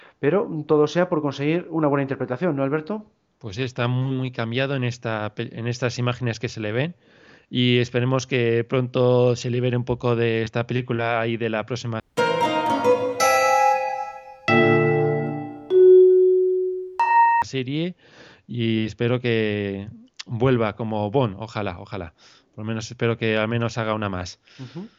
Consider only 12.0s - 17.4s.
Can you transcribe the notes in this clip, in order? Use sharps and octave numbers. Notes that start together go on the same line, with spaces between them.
E3 A#4 C5
D#4 F5 A#5
G2 C#4
B4
C5 E5 G5 G#5
A#2 D3 F4 E5 G5 G#5
F#4
A#5